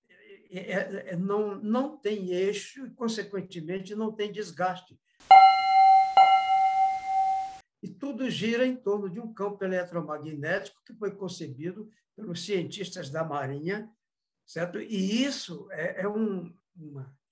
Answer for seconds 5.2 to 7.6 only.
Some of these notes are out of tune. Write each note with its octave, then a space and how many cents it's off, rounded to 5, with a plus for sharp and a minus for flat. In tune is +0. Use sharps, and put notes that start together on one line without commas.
G5 -30
G5 -35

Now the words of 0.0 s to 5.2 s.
é, é, é, não, não tem eixo e, consequentemente, não tem desgaste.